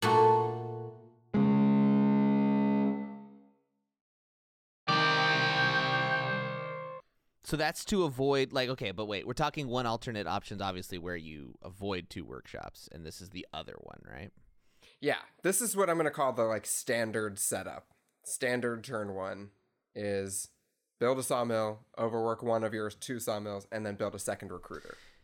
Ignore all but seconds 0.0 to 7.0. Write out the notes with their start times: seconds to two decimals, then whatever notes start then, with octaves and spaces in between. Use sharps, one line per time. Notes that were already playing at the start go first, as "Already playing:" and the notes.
0.02 A#2 A3 F#4
1.34 C#3 G#3
4.88 C2 D#3 G4 C5 D5 G5